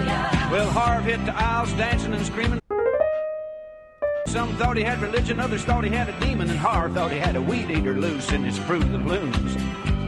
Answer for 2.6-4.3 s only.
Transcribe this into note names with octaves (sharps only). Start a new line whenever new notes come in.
G#4
A#4
C5
D5
D#5
D5